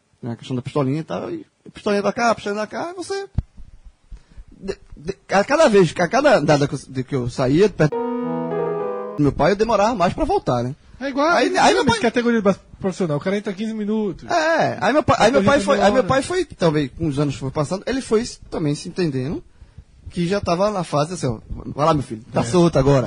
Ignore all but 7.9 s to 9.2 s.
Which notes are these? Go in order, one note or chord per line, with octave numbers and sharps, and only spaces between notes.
B3 A#4
E3
G4 G#4
A#4
G#4
G#3 B4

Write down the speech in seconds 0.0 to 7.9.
né, a questão da pistolinha e tal, e pistolinha da cá, pistolinha da cá, e você. de- de- a cada vez, a cada andada que eu, de que eu saía perto